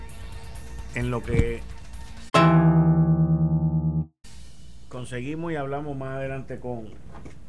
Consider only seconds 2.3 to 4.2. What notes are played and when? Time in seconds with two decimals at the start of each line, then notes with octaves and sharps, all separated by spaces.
2.34 D#2 E3 E5 C6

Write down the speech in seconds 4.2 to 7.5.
conseguimos y hablamos más adelante con,